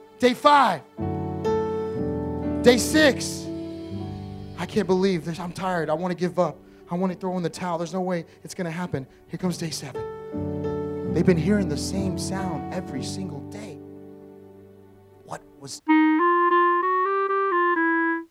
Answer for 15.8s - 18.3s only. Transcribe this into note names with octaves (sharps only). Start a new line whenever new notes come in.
D#4
F4
F4
F#4
G4
G4
F4
E4